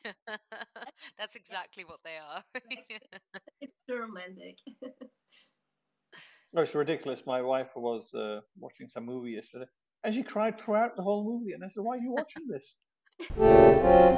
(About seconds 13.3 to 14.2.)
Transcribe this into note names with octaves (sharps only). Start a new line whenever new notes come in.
A#2 C#3 A3 G4 A4
F#3 C4 C#4 F4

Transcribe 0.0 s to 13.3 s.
That's exactly what they are. It's too romantic. Oh, it's ridiculous. My wife was uh, watching some movie yesterday, and she cried throughout the whole movie. And I said, "Why are you watching this?